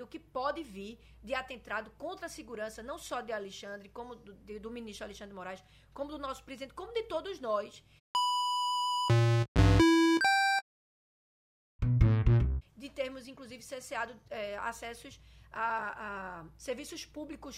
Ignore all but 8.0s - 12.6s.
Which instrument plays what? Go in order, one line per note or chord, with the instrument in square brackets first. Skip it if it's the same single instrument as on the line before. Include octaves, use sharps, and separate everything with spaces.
[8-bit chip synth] B5
A#2
A1 G2
E4
G5 G6
[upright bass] B2
A2
A#2
C2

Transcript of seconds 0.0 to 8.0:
o que pode vir de atentado contra a segurança, não só de Alexandre, como do, de, do ministro Alexandre Moraes, como do nosso presidente, como de todos nós,